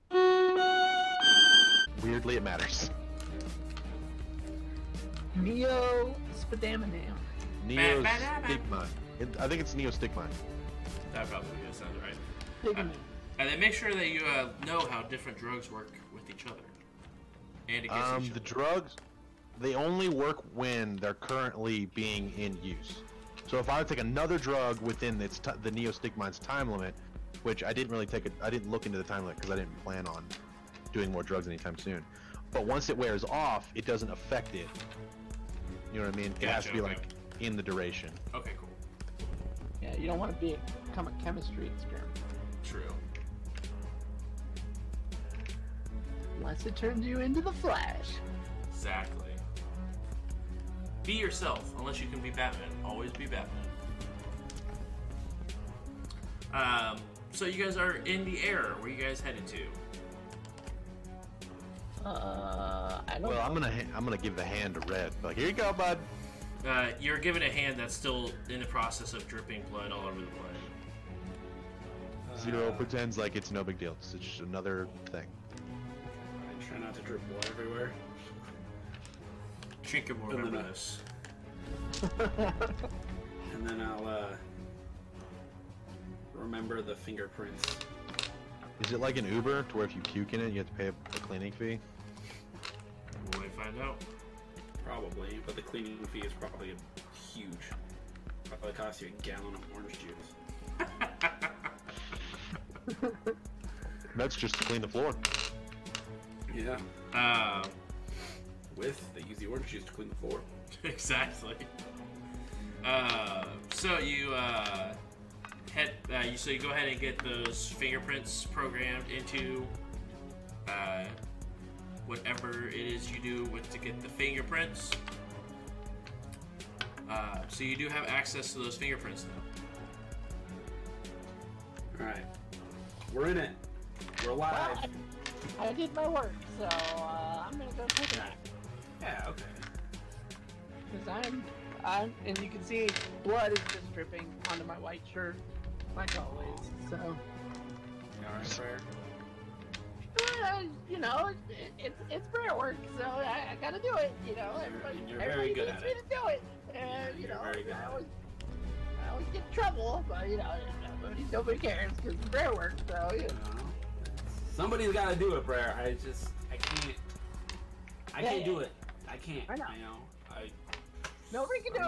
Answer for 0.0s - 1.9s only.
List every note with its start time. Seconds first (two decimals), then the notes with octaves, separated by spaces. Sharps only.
0.12 F#4
0.58 F#5
1.22 G6